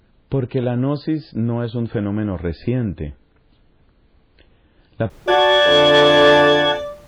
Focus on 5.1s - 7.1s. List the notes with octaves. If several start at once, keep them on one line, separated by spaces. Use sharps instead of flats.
F#4 D5 F#5 A5 G#6
F2 D3